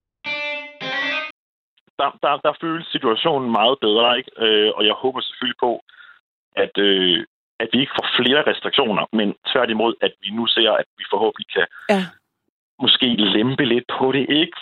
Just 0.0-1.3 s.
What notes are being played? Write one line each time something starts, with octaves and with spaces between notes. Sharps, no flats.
D4
C4
C#4
D4
D#4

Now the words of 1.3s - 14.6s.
Der, der, der føles situationen meget bedre, ikke? Øh, og jeg håber selvfølgelig på, at, øh, at vi ikke får flere restriktioner, men tværtimod, at vi nu ser, at vi forhåbentlig kan Ja. måske lempe lidt på det, ikke?